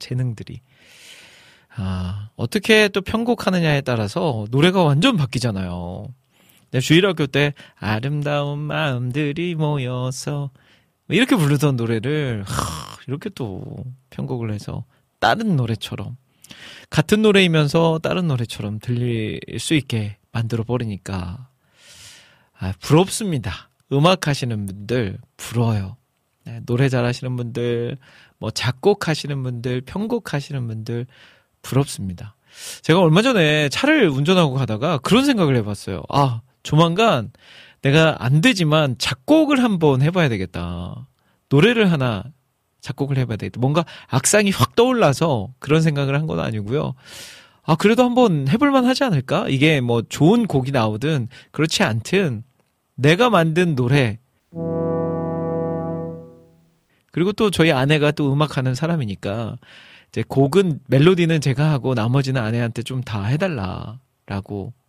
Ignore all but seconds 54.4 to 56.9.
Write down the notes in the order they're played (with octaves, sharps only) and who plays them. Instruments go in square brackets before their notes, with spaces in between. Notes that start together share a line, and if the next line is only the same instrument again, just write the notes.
[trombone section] F#2 B2 E3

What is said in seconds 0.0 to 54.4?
재능들이. 아, 어떻게 또 편곡하느냐에 따라서 노래가 완전 바뀌잖아요. 내 주일학교 때 아름다운 마음들이 모여서 이렇게 부르던 노래를 하, 이렇게 또 편곡을 해서 다른 노래처럼 같은 노래이면서 다른 노래처럼 들릴 수 있게 만들어 버리니까 아, 부럽습니다. 음악 하시는 분들 부러워요. 네, 노래 잘하시는 분들, 뭐 작곡하시는 분들, 편곡하시는 분들 부럽습니다. 제가 얼마 전에 차를 운전하고 가다가 그런 생각을 해봤어요. 아, 조만간 내가 안 되지만 작곡을 한번 해봐야 되겠다. 노래를 하나 작곡을 해봐야 되겠다. 뭔가 악상이 확 떠올라서 그런 생각을 한 건 아니고요. 아, 그래도 한번 해볼만 하지 않을까? 이게 뭐 좋은 곡이 나오든 그렇지 않든 내가 만든 노래,